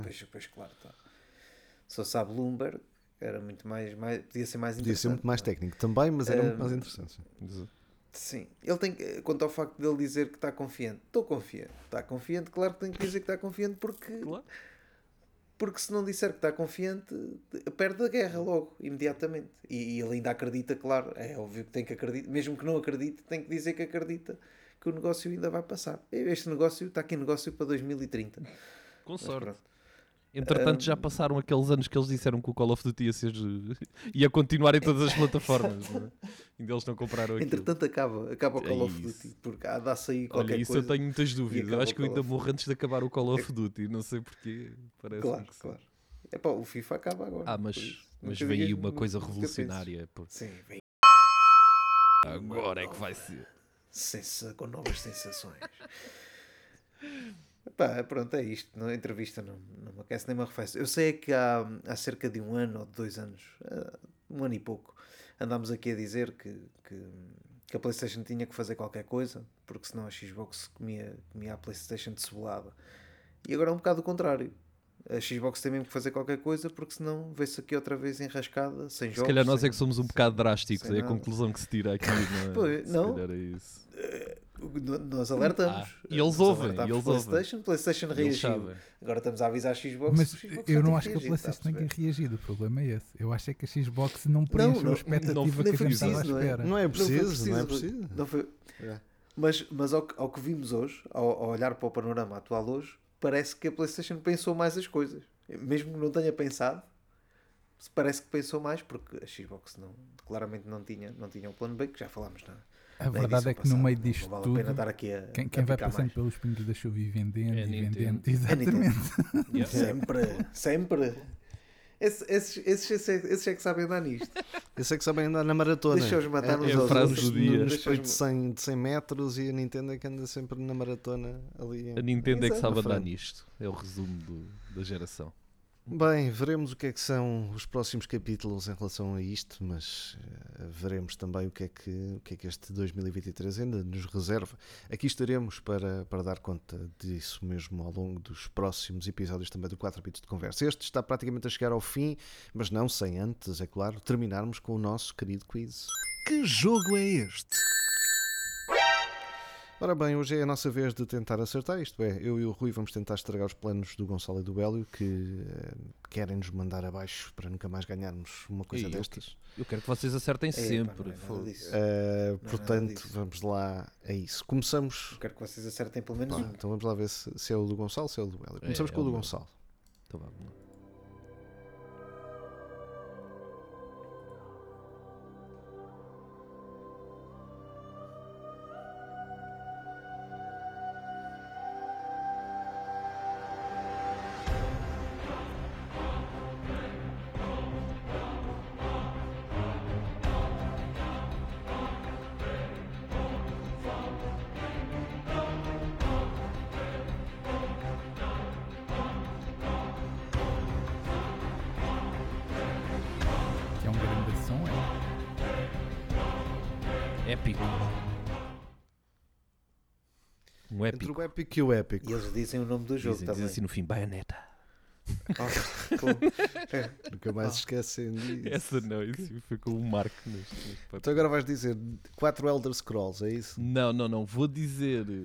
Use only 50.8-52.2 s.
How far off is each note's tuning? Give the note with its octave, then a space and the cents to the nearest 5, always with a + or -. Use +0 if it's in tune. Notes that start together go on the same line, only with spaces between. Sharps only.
C#6 -40 E6 +0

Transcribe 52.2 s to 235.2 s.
Agora é que vai ser. sensa- com novas sensações. Pá, pronto, é isto. Na entrevista não, não me aquece nem me arrefece. Eu sei que há, há cerca de um ano ou de dois anos, ah, um ano e pouco, andámos aqui a dizer que, que, que a PlayStation tinha que fazer qualquer coisa, porque senão a Xbox comia, comia a PlayStation de cebolada. E agora é um bocado o contrário. A Xbox tem mesmo que fazer qualquer coisa, porque senão vê-se aqui outra vez enrascada, sem Se jogos. calhar nós sem- é que somos um bocado drásticos. É a conclusão que se tira aqui. Não é? Pois, Se não. calhar é isso. No- Nós alertamos. Ah, e eles ouvem, e eles ouvem. PlayStation, PlayStation Eles reagiu. Agora estamos a avisar a Xbox. Mas Xbox eu não acho que a PlayStation tenha reagido. O problema é esse. Eu acho é que a Xbox não preencheu não, a expectativa não- que nem a foi gente estava à não é? espera. Não é Não foi preciso, não é preciso. Não foi- É. Mas, mas ao, que- ao que vimos hoje, ao, ao olhar para o panorama atual hoje, parece que a PlayStation pensou mais as coisas. Mesmo que não tenha pensado, parece que pensou mais, porque a Xbox não, claramente não tinha, não tinha um plano B, que já falámos na, A verdade é que no meio Não disto vale a pena tudo, estar aqui a, quem, a quem vai passando mais. pelos pingos da chuva e vendendo É e Nintendo. vendendo, É exatamente. Sempre, sempre. Esse- Esses, esses, esses, é- esses é que sabem andar nisto. Eu sei que sabem andar na maratona. Deixa-os matar uns é aos frase outros. do dia. No Deixa-os- respeito de 100, de 100 metros e a Nintendo é que anda sempre na maratona ali. A Nintendo é que Exato. sabe andar nisto. É o resumo do- da geração. Bem, veremos o que é que são os próximos capítulos em relação a isto, mas eh, veremos também o que, é que, o que é que este 2023 ainda nos reserva. Aqui estaremos para, para dar conta disso mesmo ao longo dos próximos episódios também do 4 Bits de Conversa. Este está praticamente a chegar ao fim, mas não sem antes, é claro, terminarmos com o nosso querido quiz. Que jogo é este? Ora bem, hoje é a nossa vez de tentar acertar, isto é, eu e o Rui vamos tentar estragar os planos do Gonçalo e do Hélio que eh, querem nos mandar abaixo para nunca mais ganharmos uma coisa eu destas. Eu quero que vocês acertem Epá, sempre. não é nada disso. Uh, Não é nada portanto, disso. vamos lá a isso. Começamos. Quero que vocês acertem pelo menos Pá, um. então vamos lá ver se, se é o do Gonçalo, se é o do Hélio. Começamos É, com o é do o meu. Gonçalo. Então vamos lá. Épico e o épico. E eles dizem o nome do jogo Dizem, também. dizem assim no fim, baioneta. Ah, pô. Nunca mais se esquecem disso. Essa não, isso foi com um marco neste. neste Então agora vais dizer 4 Elder Scrolls, é isso? Não, não, não. Vou dizer